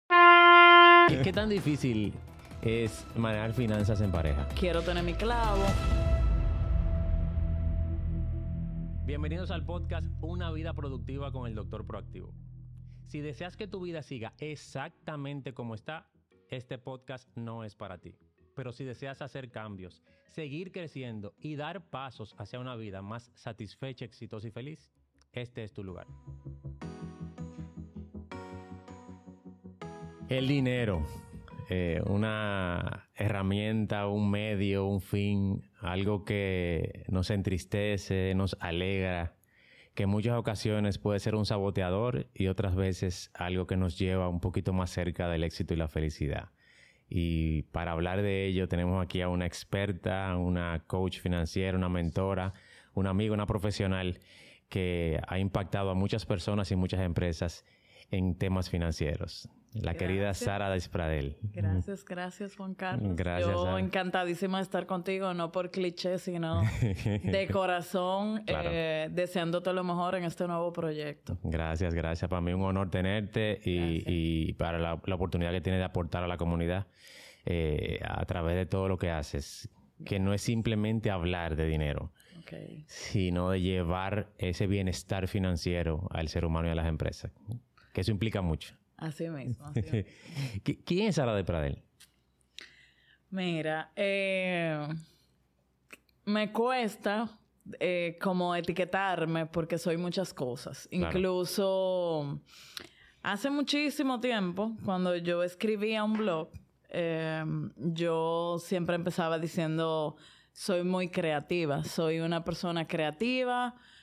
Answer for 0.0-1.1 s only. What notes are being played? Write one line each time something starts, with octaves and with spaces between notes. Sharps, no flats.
F4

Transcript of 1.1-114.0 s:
¿Qué tan difícil es manejar finanzas en pareja. Quiero tener mi clavo. Bienvenidos al podcast Una vida productiva con el Doctor Proactivo. Si deseas que tu vida siga exactamente como está, este podcast no es para ti. Pero si deseas hacer cambios, seguir creciendo y dar pasos hacia una vida más satisfecha, exitosa y feliz, este es tu lugar. El dinero eh, una herramienta, un medio, un fin, algo que nos entristece, nos alegra, que en muchas ocasiones puede ser un saboteador y otras veces algo que nos lleva un poquito más cerca del éxito y la felicidad. Y para hablar de ello tenemos aquí a una experta, una coach financiera, una mentora, una amiga, una profesional que ha impactado a muchas personas y muchas empresas en temas financieros. La querida Sara Despradel. Gracias, gracias Juan Carlos. Gracias. Yo encantadísima de estar contigo, no por cliché, sino de corazón, eh, deseándote lo mejor en este nuevo proyecto. Gracias, gracias. Para mí un honor tenerte y, para la, oportunidad que tienes de aportar a la comunidad eh, a través de todo lo que haces. Que no es simplemente hablar de dinero, sino de llevar ese bienestar financiero al ser humano y a las empresas. Que eso implica mucho. Así mismo. ¿Quién es Sara de Pradel? Mira, eh, me cuesta eh, como etiquetarme porque soy muchas cosas. Incluso hace muchísimo tiempo, cuando yo escribía un blog, eh, yo siempre empezaba diciendo, soy muy creativa, soy una persona creativa